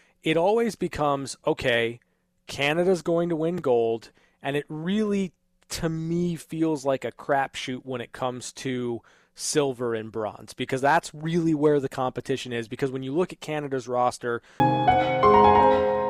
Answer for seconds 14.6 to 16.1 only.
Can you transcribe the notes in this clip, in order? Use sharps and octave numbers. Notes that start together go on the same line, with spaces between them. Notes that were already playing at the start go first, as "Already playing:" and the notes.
Already playing: C3 D#3 G#5
C4 F#5
G#3 C6
A#5
G#5
C4 A#5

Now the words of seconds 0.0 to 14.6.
it always becomes okay. Canada's going to win gold, and it really, to me, feels like a crapshoot when it comes to silver and bronze because that's really where the competition is. Because when you look at Canada's roster,